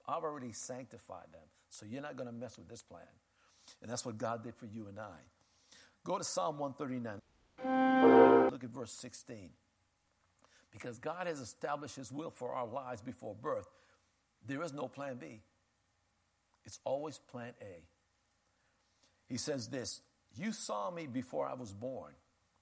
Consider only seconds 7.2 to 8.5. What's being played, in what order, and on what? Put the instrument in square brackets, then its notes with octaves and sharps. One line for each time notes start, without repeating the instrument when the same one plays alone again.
[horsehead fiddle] C4
[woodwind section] C2 A#2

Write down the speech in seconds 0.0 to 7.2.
I've already sanctified them. So you're not going to mess with this plan. And that's what God did for you and I. Go to Psalm 139.